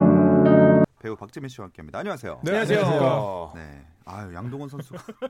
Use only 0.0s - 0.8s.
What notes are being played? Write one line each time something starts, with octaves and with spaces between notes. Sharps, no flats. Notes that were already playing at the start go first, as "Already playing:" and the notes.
Already playing: F#2 D3 F3 A3 D4
D#4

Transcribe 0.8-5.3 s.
배우 박재민 씨와 함께합니다. 안녕하세요. 네, 안녕하세요. 네, 아유 양동근 선수가